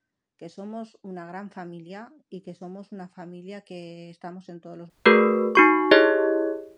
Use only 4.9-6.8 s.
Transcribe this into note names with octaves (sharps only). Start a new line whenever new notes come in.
A3 F#4 G#4 A#4 B4
D#4 F#4 C#6
E4 G4 G#4 C#5 D#5